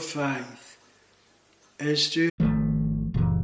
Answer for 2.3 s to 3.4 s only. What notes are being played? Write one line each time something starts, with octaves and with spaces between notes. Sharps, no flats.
G#1 D#3 F3 A3
F#1 A#2 E3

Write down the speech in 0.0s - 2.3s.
faith is to